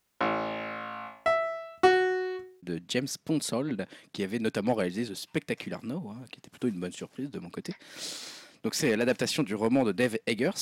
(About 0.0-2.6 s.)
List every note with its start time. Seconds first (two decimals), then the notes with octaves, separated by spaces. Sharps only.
0.21 A1
1.26 E5
1.83 F#4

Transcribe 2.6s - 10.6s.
de James Ponsoldt, qui avait notamment réalisé The Spectacular No, hein, qui était plutôt une bonne surprise de mon côté. Donc c'est l'adaptation du roman de Dave Eggers.